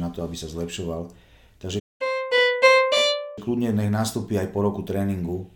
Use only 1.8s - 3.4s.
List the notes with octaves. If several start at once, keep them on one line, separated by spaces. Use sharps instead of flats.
C5
B4
C5
D5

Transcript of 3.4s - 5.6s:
kľudne nech nastúpi aj po roku tréningu,